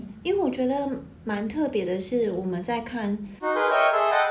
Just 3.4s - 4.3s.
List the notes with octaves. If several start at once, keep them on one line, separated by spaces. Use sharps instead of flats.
D#4 F#4
G#4 A#4 B4 C6 G6
A#4 C#5 D#5 E5 G5 C#6
G#4 A4 E5 C6 E6
D#5 F#5 G5 A5 B5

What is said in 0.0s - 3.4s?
因为我觉得蛮特别的是，我们在看